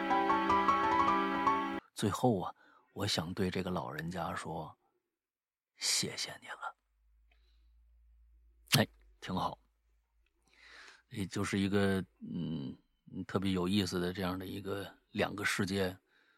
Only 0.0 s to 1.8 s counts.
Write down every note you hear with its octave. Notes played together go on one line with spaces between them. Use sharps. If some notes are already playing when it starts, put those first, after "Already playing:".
Already playing: G3 C#4 E4
G5 B5
A5 C#6
B5 D6
C#6 E6
A5
B5
C#6
B5 D6
B5
A5 C#6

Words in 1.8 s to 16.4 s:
最后啊，我想对这个老人家说：“谢谢你了。”哎，挺好，也就是一个嗯特别有意思的这样的一个两个世界